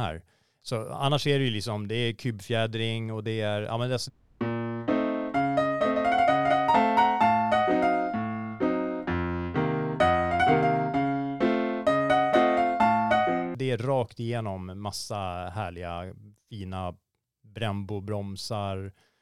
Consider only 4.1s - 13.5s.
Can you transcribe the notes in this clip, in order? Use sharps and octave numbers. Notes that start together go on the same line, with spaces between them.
A#2
A3 C4 D#4
C#3 F5
D#5
A3 C4 D#5
D#5
F5
F#5
F5
C#3 D#5 F#5
F5
D#5 F#5
A#5
A3 C4 F5 A5
F#5 A#5
A2 F5 A5
D#5 F#5
F#3 C4 D#4
F5
A2
F#3 C4 D#4
F2
C3 D#3 A#3
F2 D#5 F#5
F5
F#5
C3 D#3 A#3 F5
F5
C#3 F5
A3 C4 F4
C#3 D#5
D#5 F#5
A3 C4 F4 D#5 F#5
F5
A2 F5 A5
D#5 F#5
F3 C4